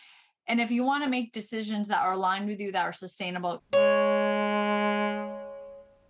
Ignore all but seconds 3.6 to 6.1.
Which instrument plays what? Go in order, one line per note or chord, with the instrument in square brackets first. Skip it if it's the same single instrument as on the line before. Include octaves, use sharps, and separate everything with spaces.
[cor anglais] G#3 [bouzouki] C#5